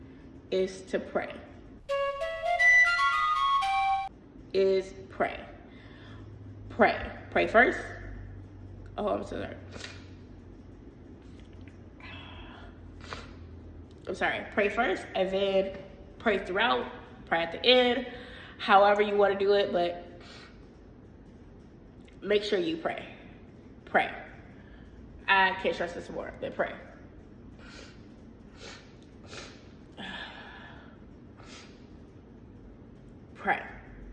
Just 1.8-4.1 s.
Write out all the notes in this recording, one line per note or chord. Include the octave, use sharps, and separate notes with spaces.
C#5
E5
F5
B6
F6
C#6
D#6
C#6
G5